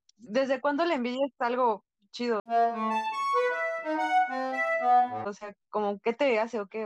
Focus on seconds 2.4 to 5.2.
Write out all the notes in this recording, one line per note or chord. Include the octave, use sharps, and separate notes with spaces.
A#3
A3
A5
C#6
B4
E5
D#4
F#5
C4
E5
B3
A2